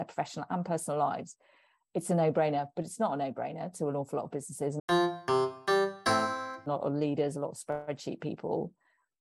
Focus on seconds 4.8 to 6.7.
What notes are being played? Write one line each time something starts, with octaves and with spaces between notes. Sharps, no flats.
F3
C3
G3
A2 C4 E4